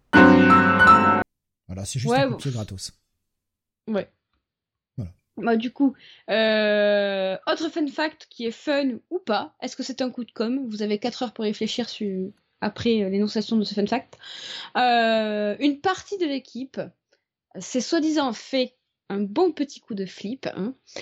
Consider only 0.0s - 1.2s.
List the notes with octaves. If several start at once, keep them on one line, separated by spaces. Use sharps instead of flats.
G2 F#3 C4 F#6
E6
F#6
E6